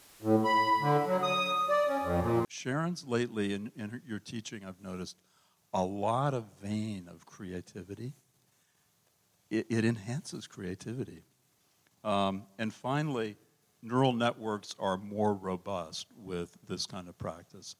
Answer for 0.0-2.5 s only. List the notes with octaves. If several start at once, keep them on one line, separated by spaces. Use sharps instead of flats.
A2
B5
D3
F#3
D#6
D5
C#4
F2
A#2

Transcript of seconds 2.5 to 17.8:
Sharon's lately, in, in her, your teaching, I've noticed a lot of vein of creativity. It, it enhances creativity. Um, and finally, neural networks are more robust with this kind of practice.